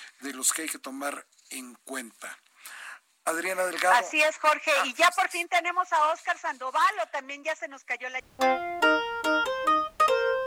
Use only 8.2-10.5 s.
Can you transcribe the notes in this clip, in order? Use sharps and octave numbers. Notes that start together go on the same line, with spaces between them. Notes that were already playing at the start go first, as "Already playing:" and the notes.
C4 F4
D#4 A#4
D#4 A#4
C5
D#4 D#5
D#5
A#4 C5